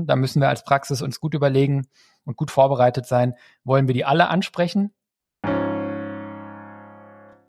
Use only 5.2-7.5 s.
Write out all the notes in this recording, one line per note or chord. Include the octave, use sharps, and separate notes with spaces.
G#2 F3 C#4